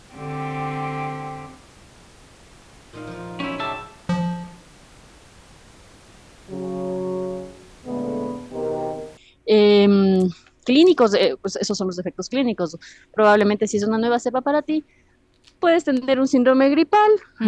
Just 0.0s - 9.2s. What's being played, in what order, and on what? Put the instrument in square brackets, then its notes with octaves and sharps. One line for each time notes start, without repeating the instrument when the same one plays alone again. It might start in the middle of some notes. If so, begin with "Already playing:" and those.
[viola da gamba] D3 C4 G4
[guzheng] A#2 D#4 F5
F3 F4
[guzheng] F#3 C5 C#5 [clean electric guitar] C#4 E4
[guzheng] C#3 [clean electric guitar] G3 E5 A5
[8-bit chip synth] F3
[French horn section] C#3 F#3
A#2 D3 G#3 A3 B3
B2 D#3 B3 C4 G4 A#4